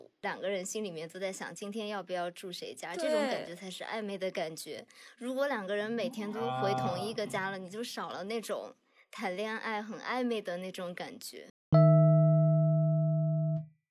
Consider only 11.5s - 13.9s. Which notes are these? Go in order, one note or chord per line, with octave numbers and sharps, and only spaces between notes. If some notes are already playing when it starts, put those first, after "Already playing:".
D#3 E5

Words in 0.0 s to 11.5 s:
两个人心里面都在想今天要不要住谁家，这种感觉才是暧昧的感觉。如果两个人每天都回同一个家了，你就少了那种谈恋爱很暧昧的那种感觉。